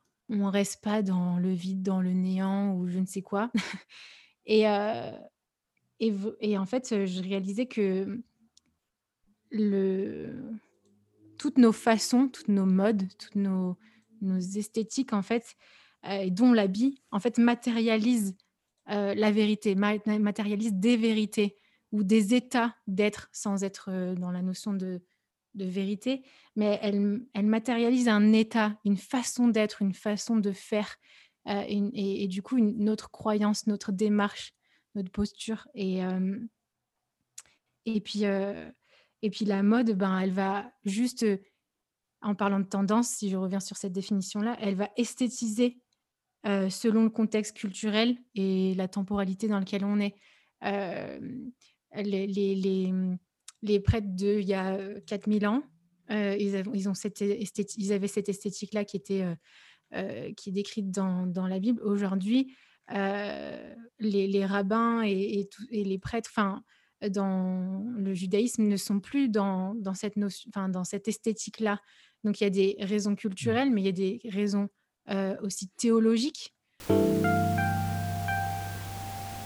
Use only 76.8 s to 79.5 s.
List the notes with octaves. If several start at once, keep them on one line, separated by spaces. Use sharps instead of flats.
G2 E3 A3
F5
G5
G5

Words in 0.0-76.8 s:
ne reste pas dans le vide, dans le néant ou je ne sais quoi? Et, et, en fait, je réalisais que le, toutes nos façons, toutes nos modes, toutes nos, esthétiques, en fait, euh, dont l'habit, en fait, matérialise euh, la vérité, matérialise des vérités ou des états d'être sans être euh, dans la notion de, vérité, mais elle, elle, matérialise un état, une façon d'être, une façon de faire, et, du coup, une, notre croyance, notre démarche, notre posture. Et, et puis, et puis la mode, ben, elle va juste, euh, en parlant de tendance, si je reviens sur cette définition-là, elle va esthétiser euh, selon le contexte culturel et la temporalité dans laquelle on est. Euh, les, les, les, prêtres d'il y a 4000 ans, ils, ils, ont cette ils avaient cette esthétique-là qui, était, qui est décrite dans, dans la Bible. Aujourd'hui, les, rabbins et, et, et les prêtres, enfin, dans le judaïsme ne sont plus dans, dans cette, notion, enfin, dans cette esthétique-là. Donc il y a des raisons mmh. culturelles, mais il y a des raisons euh, aussi théologiques.